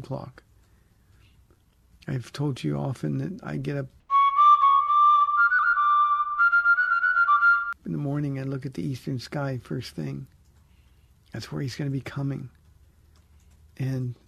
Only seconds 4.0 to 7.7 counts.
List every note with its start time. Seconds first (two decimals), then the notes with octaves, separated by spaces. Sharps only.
4.11 C#6
4.36 D6
4.62 C#6
4.87 D6
5.38 F6
5.50 F#6
5.59 D6
5.63 F6
5.76 D6
6.39 F6
6.52 F6
6.64 F6
6.77 F#6
6.90 F6
7.02 F#6
7.15 F6
7.27 D6
7.41 F6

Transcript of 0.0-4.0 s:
clock. I've told you often that I get up